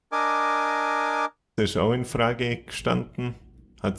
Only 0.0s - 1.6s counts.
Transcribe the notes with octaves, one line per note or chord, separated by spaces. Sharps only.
D4 A#4 D#5 G#5 D6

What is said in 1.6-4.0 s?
ist auch in Frage gestanden. Hat